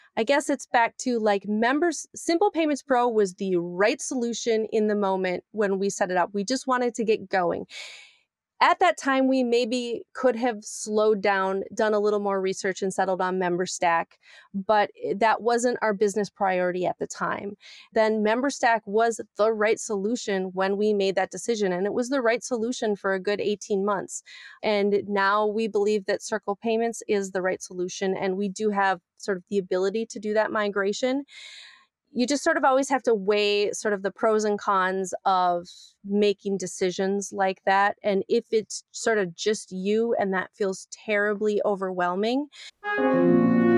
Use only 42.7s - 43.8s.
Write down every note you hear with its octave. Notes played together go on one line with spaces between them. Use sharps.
G#4
C4 F#4
F3
A#2
A#2
F4